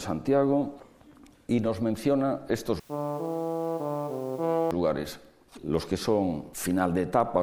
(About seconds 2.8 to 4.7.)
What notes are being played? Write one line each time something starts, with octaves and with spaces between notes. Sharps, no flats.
D3
E3
D3
C3
E3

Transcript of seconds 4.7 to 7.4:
lugares. Los que son final de etapa,